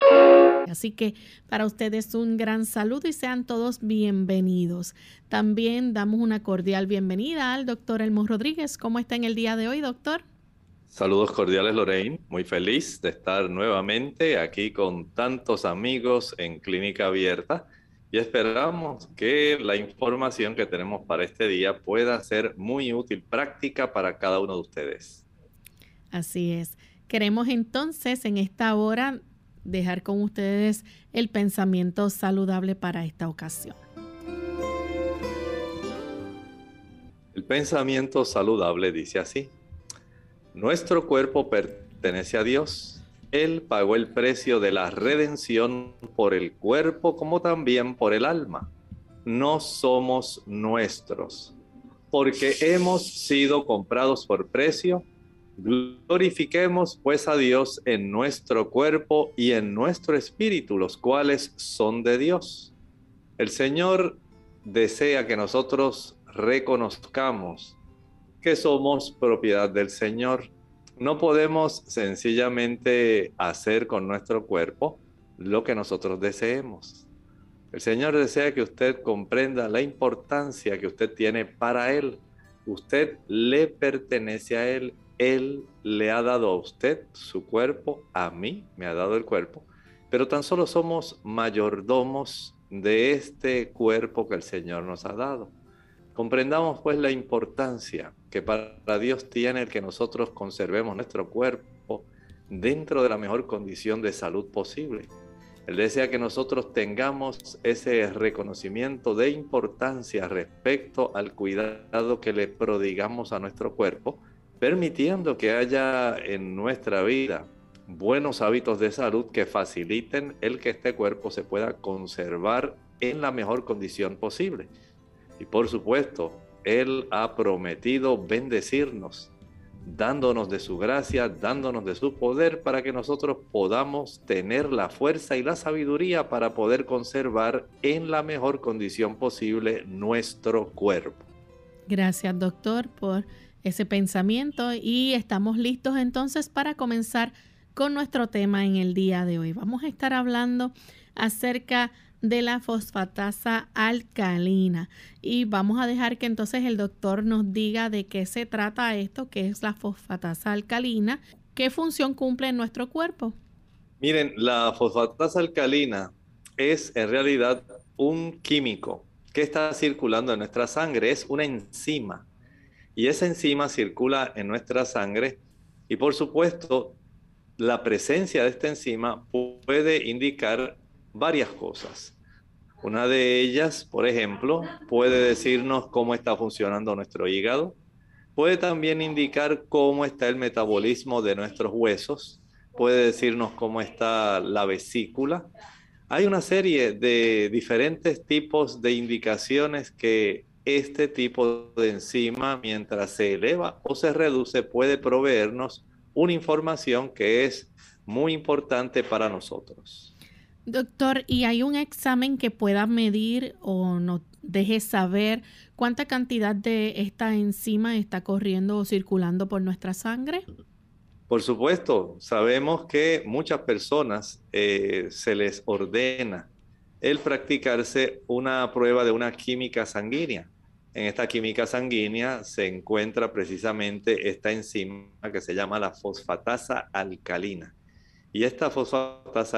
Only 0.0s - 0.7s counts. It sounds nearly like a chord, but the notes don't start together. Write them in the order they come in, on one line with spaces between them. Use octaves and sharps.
C#5 A#4 C#4 F4 G#4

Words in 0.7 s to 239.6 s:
Así que para ustedes un gran saludo y sean todos bienvenidos. También damos una cordial bienvenida al doctor Elmo Rodríguez. ¿Cómo está en el día de hoy, doctor? Saludos cordiales, Lorraine. Muy feliz de estar nuevamente aquí con tantos amigos en Clínica Abierta y esperamos que la información que tenemos para este día pueda ser muy útil, práctica para cada uno de ustedes. Así es. Queremos entonces en esta hora dejar con ustedes el pensamiento saludable para esta ocasión. El pensamiento saludable dice así, nuestro cuerpo pertenece a Dios. Él pagó el precio de la redención por el cuerpo como también por el alma. No somos nuestros, porque hemos sido comprados por precio Glorifiquemos pues a Dios en nuestro cuerpo y en nuestro espíritu, los cuales son de Dios. El Señor desea que nosotros reconozcamos que somos propiedad del Señor. No podemos sencillamente hacer con nuestro cuerpo lo que nosotros deseemos. El Señor desea que usted comprenda la importancia que usted tiene para Él. Usted le pertenece a Él él le ha dado a usted su cuerpo, a mí me ha dado el cuerpo, pero tan solo somos mayordomos de este cuerpo que el Señor nos ha dado. Comprendamos pues la importancia que para Dios tiene el que nosotros conservemos nuestro cuerpo dentro de la mejor condición de salud posible. Él desea que nosotros tengamos ese reconocimiento de importancia respecto al cuidado que le prodigamos a nuestro cuerpo, permitiendo que haya en nuestra vida buenos hábitos de salud que faciliten el que este cuerpo se pueda conservar en la mejor condición posible. Y por supuesto, Él ha prometido bendecirnos, dándonos de su gracia, dándonos de su poder para que nosotros podamos tener la fuerza y la sabiduría para poder conservar en la mejor condición posible nuestro cuerpo. Gracias, doctor, por ese pensamiento y estamos listos entonces para comenzar con nuestro tema en el día de hoy. Vamos a estar hablando acerca de la fosfatasa alcalina. Y vamos a dejar que entonces el doctor nos diga de qué se trata esto, qué es la fosfatasa alcalina, qué función cumple en nuestro cuerpo. Miren, la fosfatasa alcalina es en realidad un químico que está circulando en nuestra sangre, es una enzima. Y esa enzima circula en nuestra sangre y por supuesto la presencia de esta enzima puede indicar varias cosas. Una de ellas, por ejemplo, puede decirnos cómo está funcionando nuestro hígado, puede también indicar cómo está el metabolismo de nuestros huesos, puede decirnos cómo está la vesícula, Hay una serie de diferentes tipos de indicaciones que este tipo de enzima, mientras se eleva o se reduce, puede proveernos una información que es muy importante para nosotros. Doctor, ¿y hay un examen que pueda medir o nos deje saber cuánta cantidad de esta enzima está corriendo o circulando por nuestra sangre? Por supuesto, sabemos que muchas personas eh, se les ordena el practicarse una prueba de una química sanguínea. En esta química sanguínea se encuentra precisamente esta enzima que se llama la fosfatasa alcalina. Y esta fosfatasa